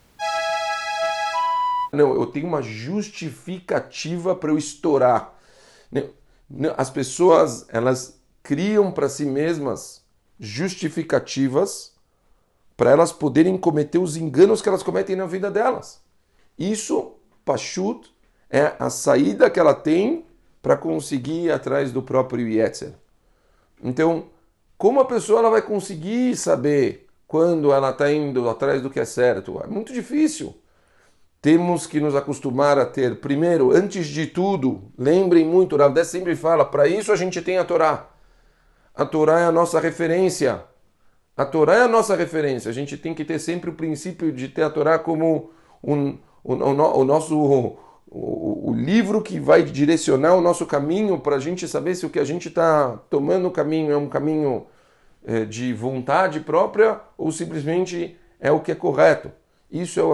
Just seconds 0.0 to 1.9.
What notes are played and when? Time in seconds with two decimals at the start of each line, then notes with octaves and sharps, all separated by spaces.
0.19 E5 G#5
1.34 B5